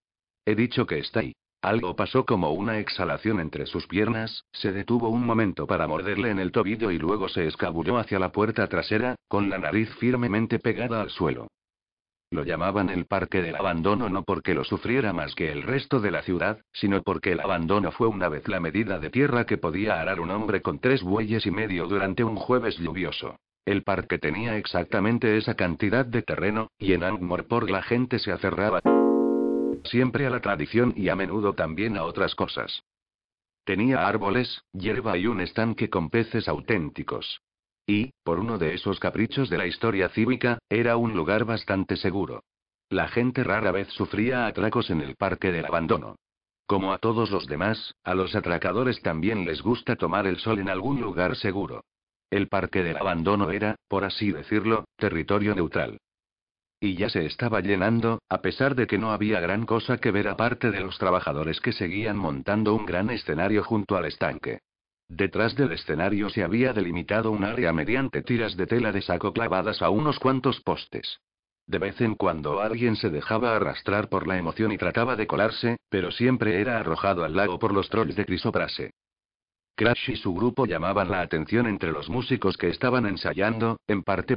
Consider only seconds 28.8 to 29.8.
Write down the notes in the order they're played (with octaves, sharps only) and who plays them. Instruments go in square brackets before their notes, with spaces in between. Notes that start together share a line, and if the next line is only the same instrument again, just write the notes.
[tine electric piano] A#3 C#4 F4 G#4 A#4